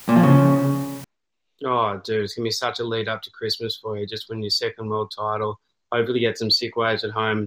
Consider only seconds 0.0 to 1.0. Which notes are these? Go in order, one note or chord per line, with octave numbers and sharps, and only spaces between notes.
A#2
F3
C#3